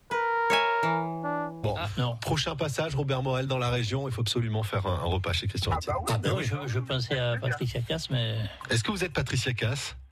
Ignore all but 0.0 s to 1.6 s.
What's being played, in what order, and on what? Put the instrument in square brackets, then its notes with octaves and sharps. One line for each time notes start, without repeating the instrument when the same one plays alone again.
[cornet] A#4 [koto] B4
[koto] C#5 E5 G#5
E3
[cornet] D4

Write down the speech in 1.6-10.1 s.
Bon. Non. Prochain passage, Robert Morel dans la région. Il faut absolument faire un, un repas chez Christian Ah bah oui. Ah ben Non, oui. je, je pensais à Patricia Cass, mais. Est-ce que vous êtes Patricia Cass?